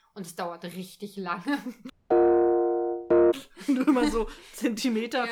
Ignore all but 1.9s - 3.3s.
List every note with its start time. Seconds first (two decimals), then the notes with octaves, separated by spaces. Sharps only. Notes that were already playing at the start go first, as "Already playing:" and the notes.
2.10 F4 A#4 D#5 F#5
3.10 F4 A#4 D#5